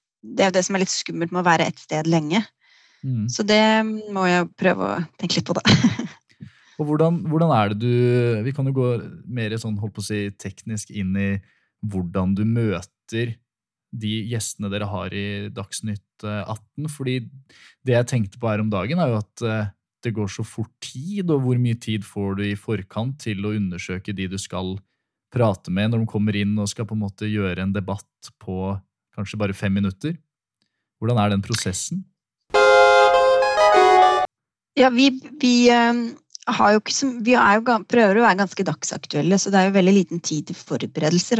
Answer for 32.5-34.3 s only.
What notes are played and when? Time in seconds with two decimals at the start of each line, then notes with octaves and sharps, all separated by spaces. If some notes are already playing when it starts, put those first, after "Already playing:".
32.54 G#4 C5 F5
33.14 C5
33.42 G#5
33.57 D#5 G#5 B5
33.72 F#4 G#4 F#5
34.02 D5